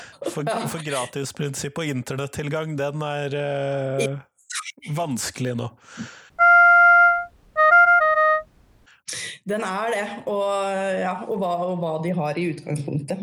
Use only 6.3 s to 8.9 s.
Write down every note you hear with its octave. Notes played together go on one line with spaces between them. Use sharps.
F5
D#5
F5
F5
D#5
D#5